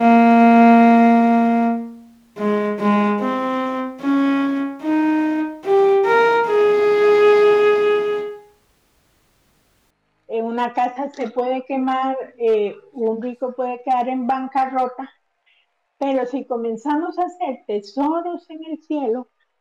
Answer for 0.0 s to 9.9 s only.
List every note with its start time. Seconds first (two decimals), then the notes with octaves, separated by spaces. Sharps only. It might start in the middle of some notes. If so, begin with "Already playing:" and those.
Already playing: A#3
2.38 G#3
2.79 G#3
3.20 C4
4.01 C#4
4.82 D#4
5.64 G4
6.05 A#4
6.46 G#4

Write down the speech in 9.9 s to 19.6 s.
en una casa se puede quemar, eh, un rico puede quedar en bancarrota, pero si comenzamos a hacer tesoros en el cielo,